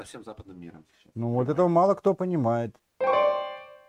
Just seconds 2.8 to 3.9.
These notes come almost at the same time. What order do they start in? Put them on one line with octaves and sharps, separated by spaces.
C5 G5 C#6 C6 D5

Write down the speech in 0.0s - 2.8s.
всем западным миром. Ну вот этого мало кто понимает.